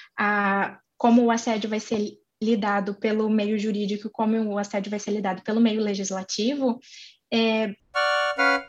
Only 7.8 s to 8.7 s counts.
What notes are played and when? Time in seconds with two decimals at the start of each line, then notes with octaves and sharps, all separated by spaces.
7.95 D5 F#5 C#6 F6
8.38 C#4 B4 F5 F#5 F6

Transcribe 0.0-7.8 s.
a, como o assédio vai ser lidado pelo meio jurídico, como o assédio vai ser lidado pelo meio legislativo, é,